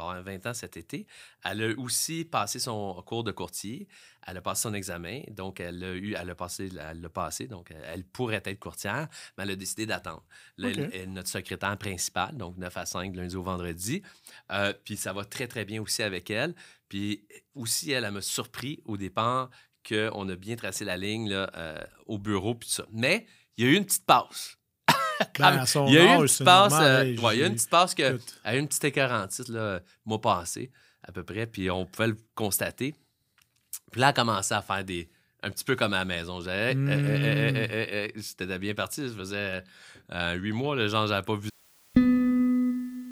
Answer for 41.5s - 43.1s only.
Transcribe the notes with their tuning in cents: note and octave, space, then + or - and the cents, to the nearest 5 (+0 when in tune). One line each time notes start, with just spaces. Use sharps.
B3 +20